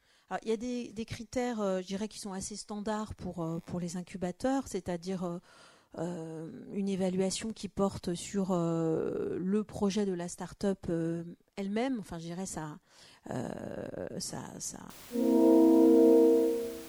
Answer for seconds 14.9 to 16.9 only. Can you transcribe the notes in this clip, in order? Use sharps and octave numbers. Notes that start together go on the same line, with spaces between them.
A#3 C4 E4 A#4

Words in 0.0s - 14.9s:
Il y a des, critères, euh, je dirais, qui sont assez standards pour, euh, pour les incubateurs, c'est-à-dire euh, une évaluation qui porte sur le projet de la start-up elle-même. Enfin, je dirais ça